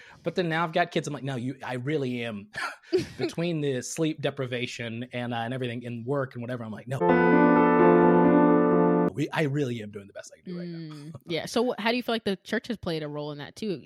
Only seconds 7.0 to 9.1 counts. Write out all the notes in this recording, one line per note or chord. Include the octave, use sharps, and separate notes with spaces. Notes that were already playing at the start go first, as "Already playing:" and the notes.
Already playing: F3 A4
B3
D4
A4
F3
B3
D4
A4
F3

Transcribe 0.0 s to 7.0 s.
But then now I've got kids. I'm like, no, you, I really am. Between the sleep deprivation and uh, and everything in work and whatever, I'm like, no,